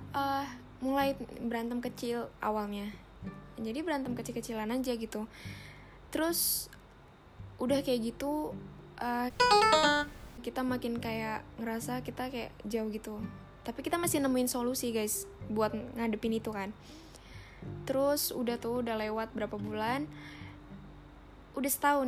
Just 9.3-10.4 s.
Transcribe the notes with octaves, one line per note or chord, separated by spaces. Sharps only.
B4
G#4
A4
D#4
D4